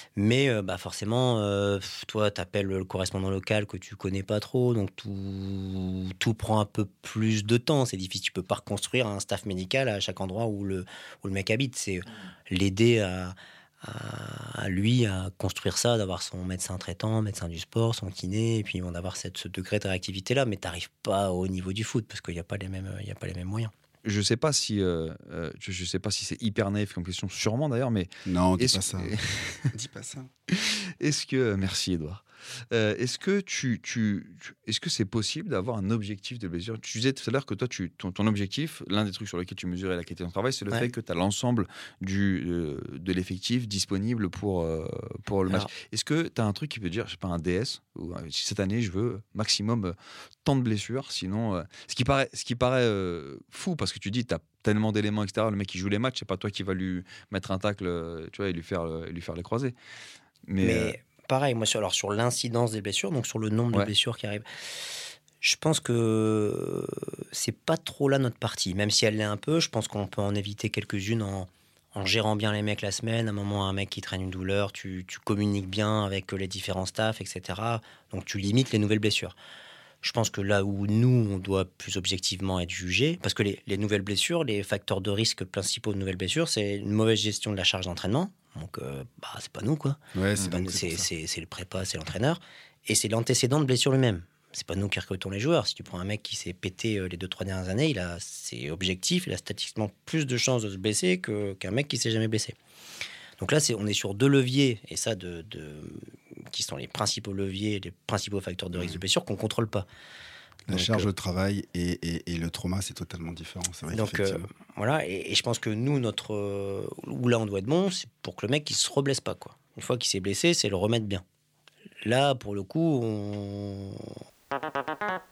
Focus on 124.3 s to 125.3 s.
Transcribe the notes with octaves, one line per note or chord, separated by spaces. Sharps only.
C#3
D#3
C#3
D#3
G#3
F#3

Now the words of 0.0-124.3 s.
Mais euh, bah, forcément, toi, t'appelles le correspondant local que tu connais pas trop, donc tout, tout prend un peu plus de temps. C'est difficile. Tu peux pas reconstruire un staff médical à chaque endroit où le, où le mec habite. C'est l'aider à, à, à lui à construire ça, d'avoir son médecin traitant, médecin du sport, son kiné, et puis on d'avoir cette, ce degré de réactivité là. Mais t'arrives pas au niveau du foot parce qu'il n'y a pas les mêmes, il y a pas les mêmes moyens. Je sais pas si, euh, euh, je, je sais pas si c'est hyper naïf comme question, sûrement d'ailleurs, mais Non, dis pas ça. dis pas ça. Est-ce que merci Edouard. Euh, est-ce que tu, tu, est-ce que c'est possible d'avoir un objectif de blessure? Tu disais tout à l'heure que toi, tu, ton, ton objectif, l'un des trucs sur lesquels tu mesurais la qualité de ton travail, c'est le Ouais. fait que tu as l'ensemble du euh, de l'effectif disponible pour euh, pour le match. Est-ce que tu as un truc qui peut dire, je sais pas, un DS ou si cette année je veux maximum tant de blessures, sinon ce qui paraît ce qui paraît fou parce que tu dis tu as tellement d'éléments etc. Le mec qui joue les matchs, c'est pas toi qui va lui mettre un tacle, tu vois, et lui faire lui faire les croisés. Mais, Mais, euh, pareil, moi, sur, alors, sur l'incidence des blessures, donc sur le nombre Ouais. de blessures qui arrivent, je pense que c'est pas trop là notre partie. Même si elle l'est un peu, je pense qu'on peut en éviter quelques-unes en, en gérant bien les mecs la semaine. À un moment, un mec qui traîne une douleur, tu, tu communiques bien avec les différents staffs, etc. Donc tu limites les nouvelles blessures. Je pense que là où nous, on doit plus objectivement être jugé, parce que les, les nouvelles blessures, les facteurs de risque principaux de nouvelles blessures, c'est une mauvaise gestion de la charge d'entraînement. Donc, euh, bah, c'est pas nous, quoi. Ouais, C'est le prépa, c'est l'entraîneur. Et c'est l'antécédent de blessure lui-même. C'est pas nous qui recrutons les joueurs. Si tu prends un mec qui s'est pété euh, les deux, trois dernières années, il a, c'est objectif, il a statistiquement plus de chances de se blesser qu'un mec qui s'est jamais blessé. Donc là, c'est, on est sur deux leviers, et ça, de, de- qui sont les principaux leviers, les principaux facteurs de risque de blessure qu'on contrôle pas. La Donc, charge euh, de travail et, et- et le trauma, c'est totalement différent. Vrai Donc euh, voilà, et, et je pense que nous, notre euh, où là on doit être bon, c'est pour que le mec il se reblesse pas quoi. Une fois qu'il s'est blessé, c'est le remettre bien. Là, pour le coup, on...